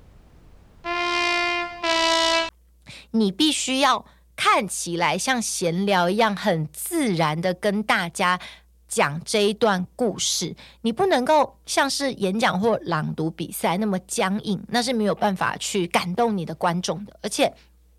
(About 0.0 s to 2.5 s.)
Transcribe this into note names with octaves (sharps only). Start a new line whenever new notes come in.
F4
E4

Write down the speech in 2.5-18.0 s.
你必须要看起来像闲聊一样，很自然的跟大家。讲这一段故事，你不能够像是演讲或朗读比赛那么僵硬，那是没有办法去感动你的观众的。而且，